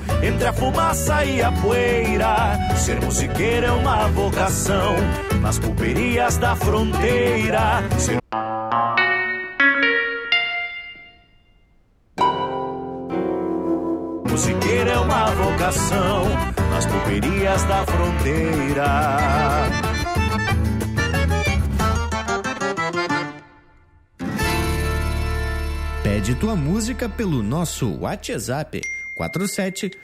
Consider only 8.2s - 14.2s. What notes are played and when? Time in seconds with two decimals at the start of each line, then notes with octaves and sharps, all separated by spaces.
8.32 A2
8.72 A#2
8.97 F#4
9.60 C#4
9.83 A#4
10.32 F5
12.18 F2 C3 D#3 F#5 G5 B5
13.10 F#3 A#3 C4 E4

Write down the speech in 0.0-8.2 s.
entre a fumaça e a poeira. Ser musiqueiro é uma vocação, nas pulperias da fronteira. Ser